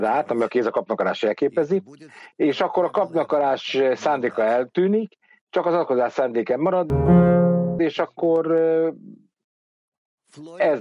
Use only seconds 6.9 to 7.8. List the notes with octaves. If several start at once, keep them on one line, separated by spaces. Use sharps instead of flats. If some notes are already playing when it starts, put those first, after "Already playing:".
Already playing: D#2 C#3
F3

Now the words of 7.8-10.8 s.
és akkor ez